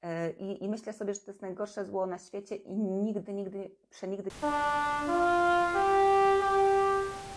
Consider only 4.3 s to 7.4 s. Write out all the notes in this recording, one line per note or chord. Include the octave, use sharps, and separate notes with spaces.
D4
F4
G4
G4